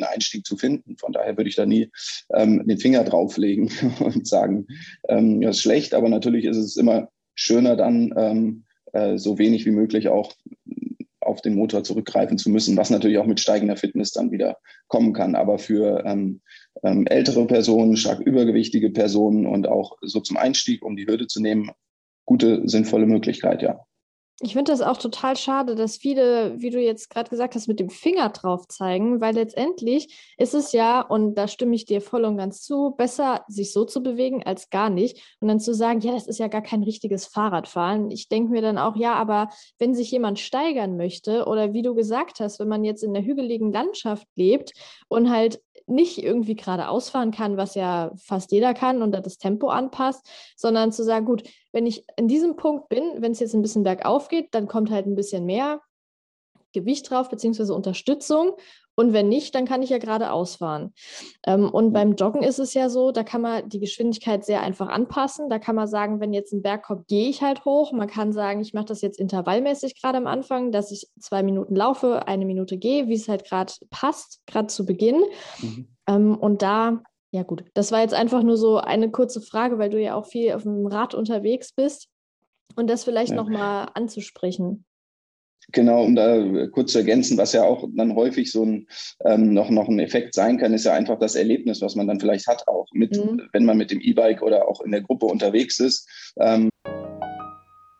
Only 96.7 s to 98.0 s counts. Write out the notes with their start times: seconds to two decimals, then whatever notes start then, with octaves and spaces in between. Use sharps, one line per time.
96.85 F#2 D#3 G#3 C#5
97.04 D#5
97.22 F#5
97.39 D#6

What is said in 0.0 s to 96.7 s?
Einstieg zu finden. Von daher würde ich da nie ähm, den Finger drauflegen und sagen, ähm, ja, ist schlecht, aber natürlich ist es immer schöner dann ähm, äh, so wenig wie möglich auch auf den Motor zurückgreifen zu müssen, was natürlich auch mit steigender Fitness dann wieder kommen kann. Aber für ähm, ähm, ältere Personen, stark übergewichtige Personen und auch so zum Einstieg, um die Hürde zu nehmen, gute, sinnvolle Möglichkeit, ja. Ich finde das auch total schade, dass viele, wie du jetzt gerade gesagt hast, mit dem Finger drauf zeigen, weil letztendlich ist es ja, und da stimme ich dir voll und ganz zu, besser, sich so zu bewegen als gar nicht. Und dann zu sagen, ja, das ist ja gar kein richtiges Fahrradfahren. Ich denke mir dann auch, ja, aber wenn sich jemand steigern möchte oder wie du gesagt hast, wenn man jetzt in der hügeligen Landschaft lebt und halt nicht irgendwie geradeaus fahren kann, was ja fast jeder kann und das Tempo anpasst, sondern zu sagen, gut, wenn ich in diesem Punkt bin, wenn es jetzt ein bisschen bergauf geht, dann kommt halt ein bisschen mehr Gewicht drauf, beziehungsweise Unterstützung. Und wenn nicht, dann kann ich ja geradeaus fahren. Ähm, und beim Joggen ist es ja so, da kann man die Geschwindigkeit sehr einfach anpassen. Da kann man sagen, wenn jetzt ein Berg kommt, gehe ich halt hoch. Man kann sagen, ich mache das jetzt intervallmäßig gerade am Anfang, dass ich zwei Minuten laufe, eine Minute gehe, wie es halt gerade passt, gerade zu Beginn. Mhm. Ähm, und da Ja, gut. Das war jetzt einfach nur so eine kurze Frage, weil du ja auch viel auf dem Rad unterwegs bist und das vielleicht ja. nochmal anzusprechen. Genau, um da kurz zu ergänzen, was ja auch dann häufig so ein ähm, noch, noch ein Effekt sein kann, ist ja einfach das Erlebnis, was man dann vielleicht hat, auch mit, mhm. wenn man mit dem E-Bike oder auch in der Gruppe unterwegs ist. Ähm,